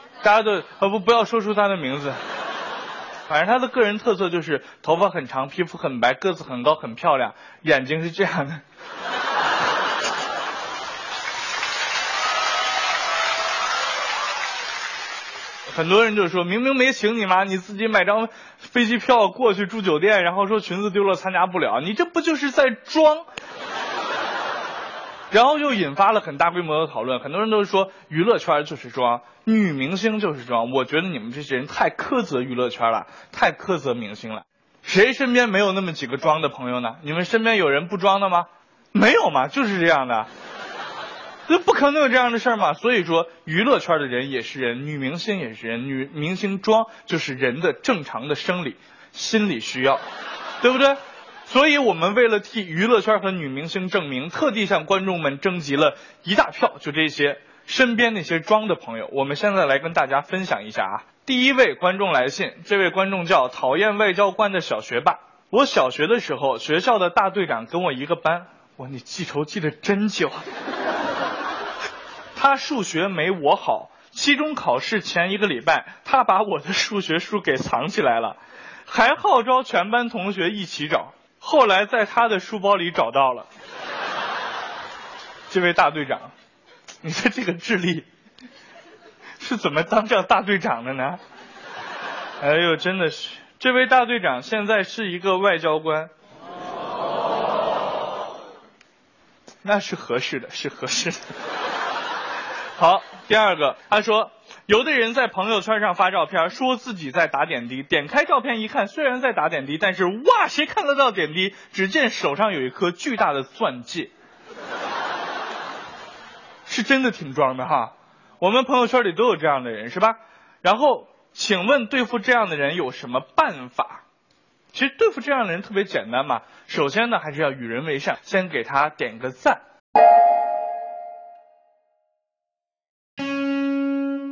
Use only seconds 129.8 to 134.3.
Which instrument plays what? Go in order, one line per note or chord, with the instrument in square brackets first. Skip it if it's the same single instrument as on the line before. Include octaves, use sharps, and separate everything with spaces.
[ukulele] D#5 F5 G#5
[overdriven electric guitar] C#4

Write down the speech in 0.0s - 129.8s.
大家都呃不不要说出她的名字。反正她的个人特色就是头发很长，皮肤很白，个子很高，很漂亮，眼睛是这样的。很多人就说明明没请你嘛，你自己买张飞机票过去住酒店，然后说裙子丢了参加不了，你这不就是在装？然后又引发了很大规模的讨论，很多人都说娱乐圈就是装，女明星就是装。我觉得你们这些人太苛责娱乐圈了，太苛责明星了。谁身边没有那么几个装的朋友呢？你们身边有人不装的吗？没有嘛，就是这样的。这不可能有这样的事儿嘛。所以说，娱乐圈的人也是人，女明星也是人，女明星装就是人的正常的生理、心理需要，对不对？所以我们为了替娱乐圈和女明星证明，特地向观众们征集了一大票，就这些身边那些装的朋友。我们现在来跟大家分享一下啊。第一位观众来信，这位观众叫讨厌外交官的小学霸。我小学的时候，学校的大队长跟我一个班，哇，你记仇记得真久。他数学没我好，期中考试前一个礼拜，他把我的数学书给藏起来了，还号召全班同学一起找。后来在他的书包里找到了。这位大队长，你说这个智力是怎么当上大队长的呢？哎呦，真的是，这位大队长现在是一个外交官。那是合适的，是合适的。好，第二个，他说，有的人在朋友圈上发照片，说自己在打点滴，点开照片一看，虽然在打点滴，但是哇，谁看得到点滴？只见手上有一颗巨大的钻戒，是真的挺装的哈。我们朋友圈里都有这样的人，是吧？然后，请问对付这样的人有什么办法？其实对付这样的人特别简单嘛。首先呢，还是要与人为善，先给他点个赞，